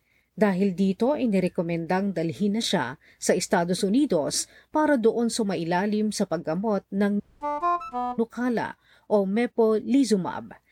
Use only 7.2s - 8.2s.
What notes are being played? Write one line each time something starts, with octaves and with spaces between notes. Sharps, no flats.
D4
F4
E6
B3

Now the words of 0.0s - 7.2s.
Dahil dito, inirekomendang dalhin na siya sa Estados Unidos para doon sumailalim sa paggamot ng